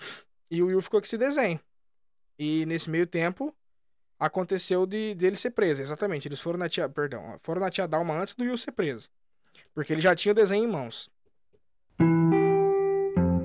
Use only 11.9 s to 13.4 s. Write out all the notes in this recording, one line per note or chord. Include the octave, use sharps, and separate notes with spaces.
E3
G4
F2